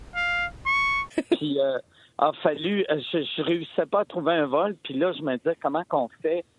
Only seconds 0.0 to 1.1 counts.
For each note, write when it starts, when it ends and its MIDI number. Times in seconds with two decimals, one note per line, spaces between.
0.15 0.46 77
0.65 1.02 85